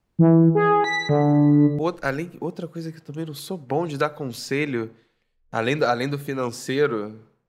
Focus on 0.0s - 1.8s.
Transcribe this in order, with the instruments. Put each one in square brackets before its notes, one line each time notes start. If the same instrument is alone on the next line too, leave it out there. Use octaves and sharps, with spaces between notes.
[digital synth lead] E3
G#4
B6
D3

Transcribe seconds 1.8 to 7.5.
além, outra coisa que eu também não sou bom de dar conselho, além do, além do financeiro.